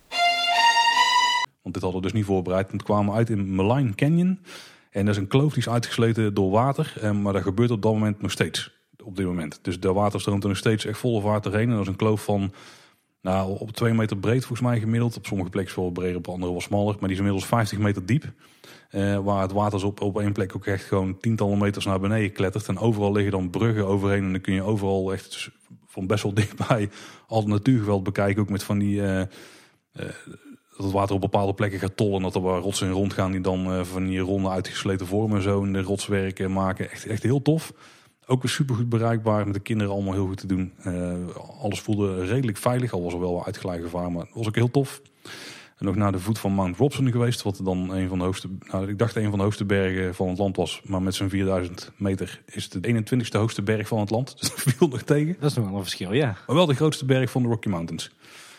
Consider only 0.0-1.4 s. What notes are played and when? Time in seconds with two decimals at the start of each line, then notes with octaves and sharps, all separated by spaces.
0.12 F5
0.53 A#5
0.95 B5